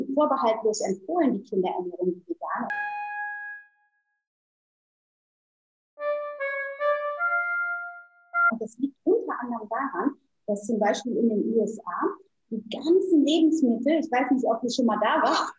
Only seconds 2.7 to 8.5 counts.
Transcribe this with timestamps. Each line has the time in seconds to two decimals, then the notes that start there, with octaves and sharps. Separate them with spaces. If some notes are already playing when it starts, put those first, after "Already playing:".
Already playing: G#5
6.00 D5
6.40 C#5
6.80 D5
7.20 F5
8.35 F5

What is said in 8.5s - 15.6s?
Und das liegt unter anderem daran, dass zum Beispiel in den USA die ganzen Lebensmittel, ich weiß nicht, ob du schon mal da warst.